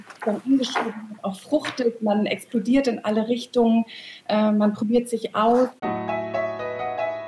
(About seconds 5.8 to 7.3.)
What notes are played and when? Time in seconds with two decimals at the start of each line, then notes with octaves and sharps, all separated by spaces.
5.82 A2 F#3 A3 D#5 F#5
6.08 E5 G#5
6.34 C#5 E5
6.59 B4 D#5
6.79 D#5 F#5
6.98 E5 G#5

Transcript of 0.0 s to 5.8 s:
man hingeschrieben hat, auch fruchtet. Man explodiert in alle Richtungen. Äh, man probiert sich aus.